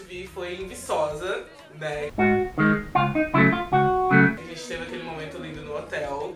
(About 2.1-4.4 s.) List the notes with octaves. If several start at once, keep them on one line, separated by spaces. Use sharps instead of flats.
G#2 F#4
D#3 G#3
C#2 F4
D#4
C#3 F#3 A3 E4
F4
C#2 F#4
C#3 F#3 A3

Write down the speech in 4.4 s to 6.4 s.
Que a gente teve aquele momento lindo no hotel,